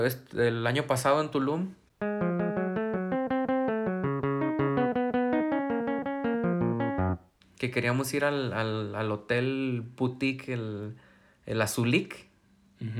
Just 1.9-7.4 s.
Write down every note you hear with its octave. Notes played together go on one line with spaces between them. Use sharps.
G#3
F3
G#3
F#3
A3
F#3
C4
C4
C4
A3
F#3
C#3
C#3
D#4
C#3
B3
B3
B3
D#4
C#4
A#3
C#4
C#4
A#3
F3
A#2
C#4
F#2